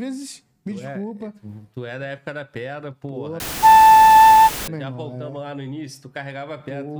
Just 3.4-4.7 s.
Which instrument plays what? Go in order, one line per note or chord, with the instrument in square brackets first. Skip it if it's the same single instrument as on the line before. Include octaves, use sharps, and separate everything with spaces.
[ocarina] A5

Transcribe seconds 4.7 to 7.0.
Pô, já irmão, voltamos é. lá no início, tu carregava a pedra, Pô,